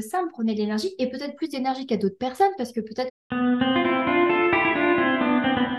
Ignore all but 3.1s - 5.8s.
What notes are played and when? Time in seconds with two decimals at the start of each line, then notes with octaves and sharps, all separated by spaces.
3.32 B3
3.61 C4
3.76 F4
3.85 C4 E4
4.07 D4 F4
4.29 F4 A4
4.53 E4 G4
4.65 E4
4.75 D4 F4
4.98 C4 E4
5.21 B3 D4
5.44 C4
5.57 B3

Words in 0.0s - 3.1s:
ça me prenait de l'énergie et peut-être plus d'énergie qu'à d'autres personnes parce que peut-être